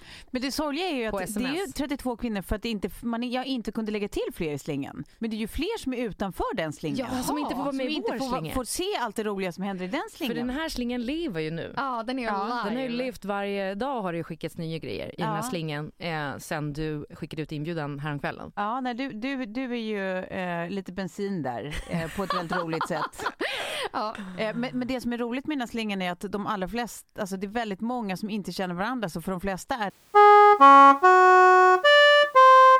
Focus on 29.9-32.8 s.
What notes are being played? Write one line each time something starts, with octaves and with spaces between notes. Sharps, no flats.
G#4
C#4
F#4
D5
C5